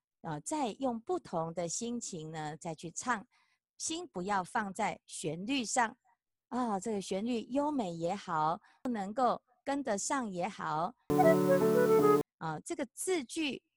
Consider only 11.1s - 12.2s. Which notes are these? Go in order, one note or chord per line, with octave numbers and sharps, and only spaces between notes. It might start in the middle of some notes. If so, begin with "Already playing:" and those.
Already playing: D3 F#3
F#5
F#3 E5
C#5
A3
B4
A4
D3 G#4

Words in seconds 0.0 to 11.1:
啊，再用不同的心情呢，再去唱，心不要放在旋律上啊，这个旋律优美也好，不能够跟得上也好。